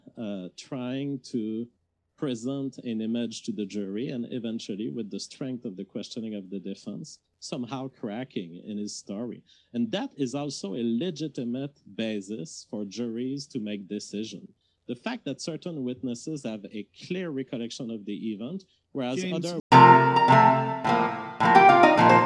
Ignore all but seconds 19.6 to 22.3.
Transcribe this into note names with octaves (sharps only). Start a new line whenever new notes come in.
C3 F3 A3 A#4 A#5
A#5
C3 F3 A3
A2 F3 A#3
A2 F3 A#3
G4 G5
F4 F5
D#4 D#5
A#2 F3 A#3
C5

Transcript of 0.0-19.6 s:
uh, trying to present an image to the jury, and eventually, with the strength of the questioning of the defense, somehow cracking in his story. And that is also a legitimate basis for juries to make decisions the fact that certain witnesses have a clear recollection of the event whereas James, other